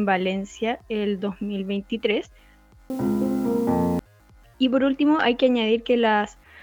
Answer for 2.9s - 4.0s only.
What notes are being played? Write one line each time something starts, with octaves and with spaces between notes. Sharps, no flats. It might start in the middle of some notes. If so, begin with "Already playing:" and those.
Already playing: C4
C#2
C4
A#3
F2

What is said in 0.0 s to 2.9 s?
Valencia el 2023.